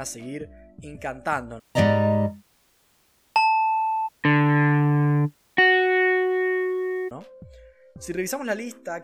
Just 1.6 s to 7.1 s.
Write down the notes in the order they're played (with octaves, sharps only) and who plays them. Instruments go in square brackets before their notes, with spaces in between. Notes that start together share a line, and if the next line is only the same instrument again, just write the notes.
[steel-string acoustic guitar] G#2 G3 G#3 D5 D#5 A#5
[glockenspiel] A5
[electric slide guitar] D3
F#4